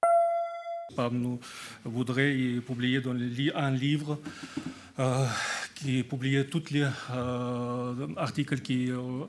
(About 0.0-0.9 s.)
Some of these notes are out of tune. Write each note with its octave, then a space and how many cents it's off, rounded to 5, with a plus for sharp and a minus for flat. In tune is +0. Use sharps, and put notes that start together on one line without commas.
F5 -45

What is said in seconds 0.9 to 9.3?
pas, nous voudrions publier un livre euh, qui publiait tous les articles qui